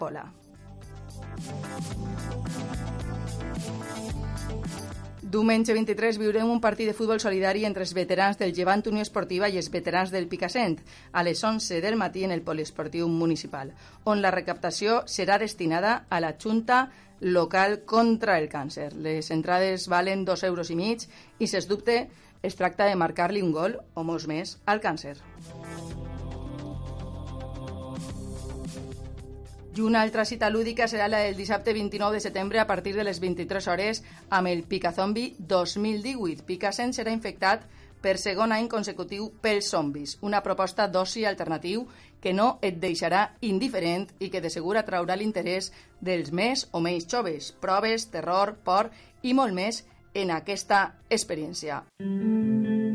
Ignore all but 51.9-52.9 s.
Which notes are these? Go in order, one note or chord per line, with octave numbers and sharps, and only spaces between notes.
G3
A3
C3
A3